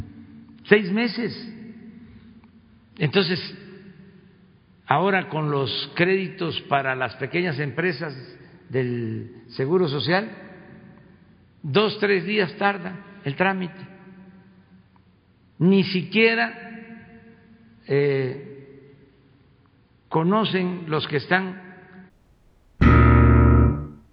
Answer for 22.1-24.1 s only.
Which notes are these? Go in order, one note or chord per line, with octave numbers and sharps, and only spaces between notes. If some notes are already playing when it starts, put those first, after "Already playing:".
D2 A#2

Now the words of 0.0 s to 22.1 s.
seis meses. Entonces, ahora con los créditos para las pequeñas empresas del Seguro Social, dos, tres días tarda el trámite. Ni siquiera eh, conocen los que están